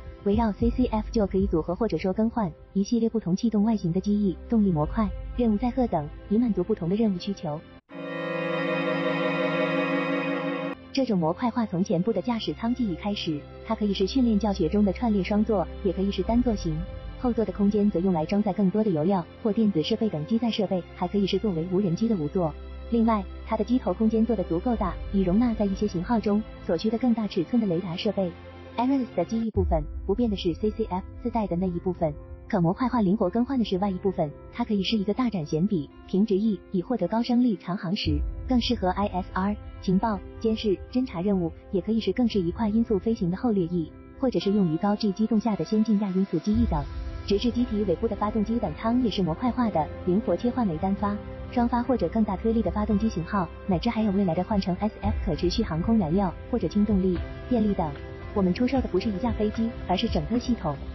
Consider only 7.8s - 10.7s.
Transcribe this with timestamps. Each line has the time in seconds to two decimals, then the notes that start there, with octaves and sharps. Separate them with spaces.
7.93 E3 F#3 C#4 C5 D#5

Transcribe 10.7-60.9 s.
这种模块化从前部的驾驶舱记忆开始，它可以是训练教学中的串列双座，也可以是单座型。后座的空间则用来装载更多的油料或电子设备等机载设备，还可以是作为无人机的无座。另外，它的机头空间做得足够大，以容纳在一些型号中所需的更大尺寸的雷达设备。Aeris 的机翼部分不变的是 CCF 自带的那一部分。可模块化灵活更换的是外翼部分，它可以是一个大展弦笔、平直翼，以获得高升力长航时更适合 ISR 情报、监视、侦察任务；也可以是更适宜快音速飞行的后掠翼，或者是用于高 G 机动下的先进亚音速机翼等。直至机体尾部的发动机等舱也是模块化的，灵活切换为单发、双发或者更大推力的发动机型号，乃至还有未来的换成 SF 可持续航空燃料或者轻动力、电力等。我们出售的不是一架飞机，而是整个系统。